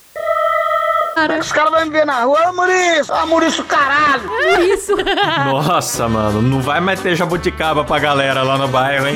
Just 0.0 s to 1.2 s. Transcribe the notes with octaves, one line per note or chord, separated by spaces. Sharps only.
D#5 E5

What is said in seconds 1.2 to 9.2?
Os caras vão me ver na rua, ô Maurício, ô Maurício, caralho. Por isso. Nossa, mano. Não vai mais ter jabuticaba pra galera lá no bairro, hein?